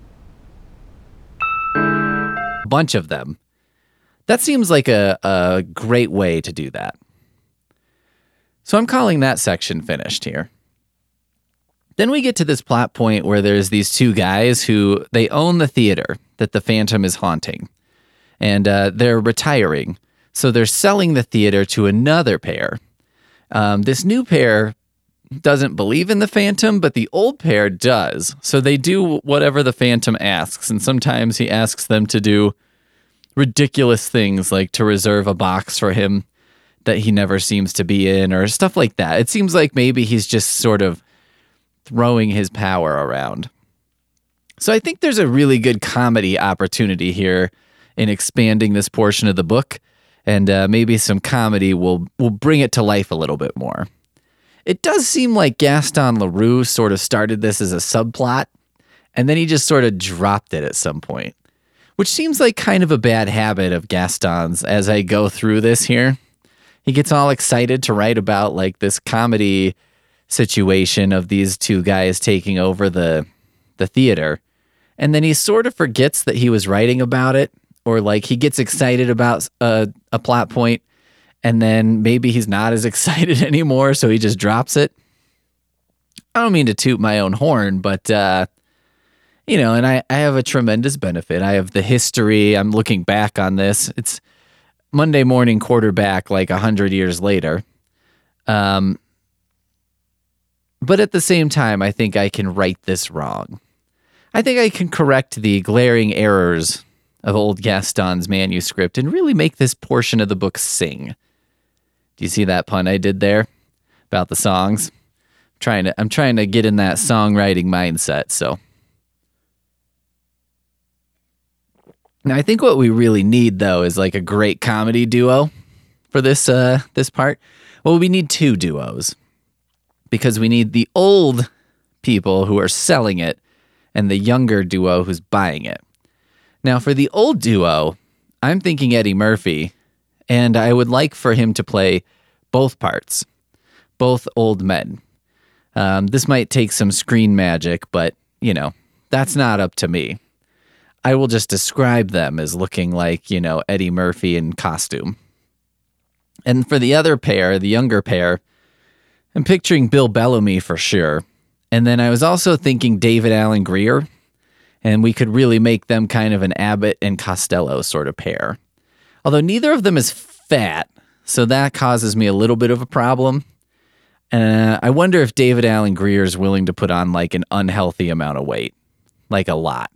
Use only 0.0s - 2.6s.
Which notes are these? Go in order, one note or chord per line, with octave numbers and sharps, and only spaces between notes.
E6 E7
D3 G#3 E4 G6
F5